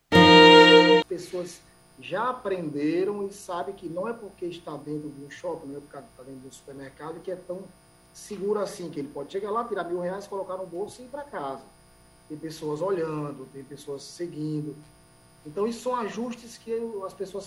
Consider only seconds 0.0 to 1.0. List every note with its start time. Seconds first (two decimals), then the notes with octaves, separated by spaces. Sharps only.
0.12 F3 D#4 A#4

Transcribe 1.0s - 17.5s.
pessoas já aprenderam e sabem que não é porque está dentro de um shopping, não é porque está dentro de um supermercado que é tão seguro assim, que ele pode chegar lá, tirar mil reais, colocar no bolso e ir para casa. Tem pessoas olhando, tem pessoas seguindo. Então, isso são ajustes que as pessoas